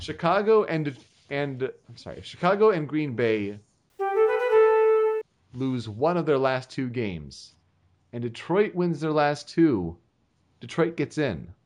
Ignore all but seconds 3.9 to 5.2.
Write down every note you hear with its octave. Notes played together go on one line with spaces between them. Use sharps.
G4
A4
B4
B4
A4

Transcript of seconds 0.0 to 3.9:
Chicago and and I'm sorry, if Chicago and Green Bay